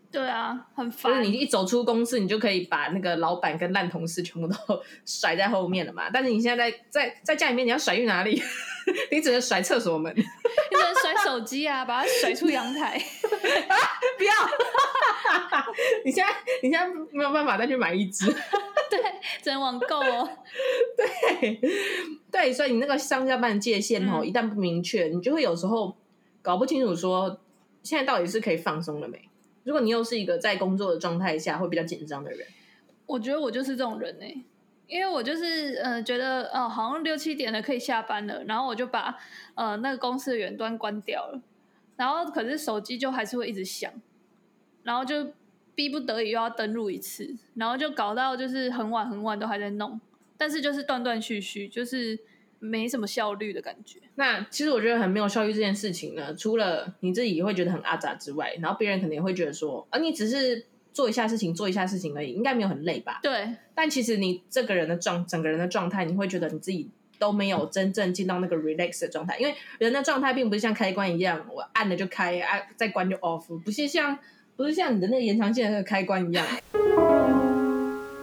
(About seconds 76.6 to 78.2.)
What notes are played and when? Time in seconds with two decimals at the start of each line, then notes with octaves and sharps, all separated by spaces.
76.74 G#4 A4
76.86 F#4
76.91 G#4
76.97 E4
77.09 C#4 D#4
77.20 C4
77.26 C#4
77.33 C4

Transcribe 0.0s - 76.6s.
对啊，很烦。就是你一走出公司，你就可以把那个老板跟烂同事全部都甩在后面了嘛。但是你现在在在在家里面，你要甩去哪里？你只能甩厕所门。手机啊，把它甩出阳台 啊！不要！你现在你现在没有办法再去买一只，对，只能网购哦。对对，所以你那个上下班界限哦，嗯、一旦不明确，你就会有时候搞不清楚说现在到底是可以放松了没？如果你又是一个在工作的状态下会比较紧张的人，我觉得我就是这种人呢、欸。因为我就是呃觉得哦、好像六七点了可以下班了，然后我就把呃那个公司的远端关掉了，然后可是手机就还是会一直响，然后就逼不得已又要登录一次，然后就搞到就是很晚很晚都还在弄，但是就是断断续续，就是没什么效率的感觉。那其实我觉得很没有效率这件事情呢，除了你自己会觉得很阿杂之外，然后别人肯定会觉得说啊你只是。做一下事情，做一下事情而已，应该没有很累吧？对。但其实你这个人的状，整个人的状态，你会觉得你自己都没有真正进到那个 relax 的状态。因为人的状态并不是像开关一样，我按了就开，按再关就 off，不是像 不是像你的那个延长线的那个开关一样，